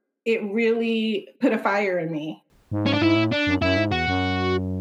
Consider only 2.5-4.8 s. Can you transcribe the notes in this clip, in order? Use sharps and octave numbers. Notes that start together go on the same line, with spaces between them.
G#2
C#4
D4
G#2 E4
A2
D4
F#2
F#2 E4
G#2
E2 F#4
F#2